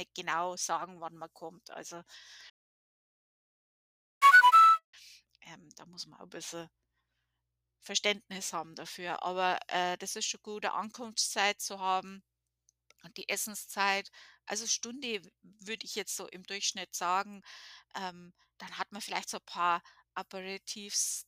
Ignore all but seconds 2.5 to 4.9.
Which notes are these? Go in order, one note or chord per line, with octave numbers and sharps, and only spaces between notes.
C#6
F#6
B5
E6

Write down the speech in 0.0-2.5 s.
nicht genau sagen, wann man kommt. Also